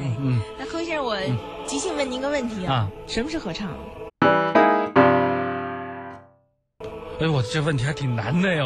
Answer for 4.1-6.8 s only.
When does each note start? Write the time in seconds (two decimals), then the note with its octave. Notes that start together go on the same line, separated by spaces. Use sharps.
4.22 E3 G3
4.55 G#3 A#3 D#4 E4 G#4 D#6
4.96 G2 C3 F3 G3